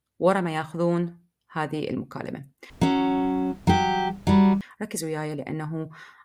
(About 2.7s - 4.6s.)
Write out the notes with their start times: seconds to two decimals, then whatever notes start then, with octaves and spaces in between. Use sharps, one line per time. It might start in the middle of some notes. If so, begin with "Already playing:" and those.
2.81 F#3 C#4
3.67 F#3 G4
4.27 F#3 G3